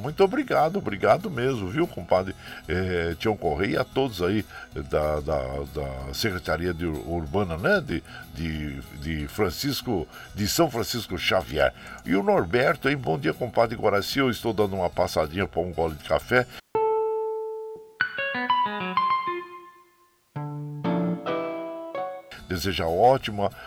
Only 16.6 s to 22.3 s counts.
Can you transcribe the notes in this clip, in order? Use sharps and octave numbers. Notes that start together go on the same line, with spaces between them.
A4
F#6
C#5
B3
B5
G#3
F#3
C6
C6
F4
D3
F3 A#3 C#4 D4 E4 A4
E4 G4 B4 D#5 E5
C#5 F#5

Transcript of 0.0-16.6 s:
Muito obrigado, obrigado mesmo, viu, compadre é, Tião Correia e a todos aí da, da, da Secretaria de Urbana, né? De, de, de Francisco, de São Francisco Xavier. E o Norberto, hein? Bom dia, compadre Guaraci. Eu estou dando uma passadinha para um gole de café.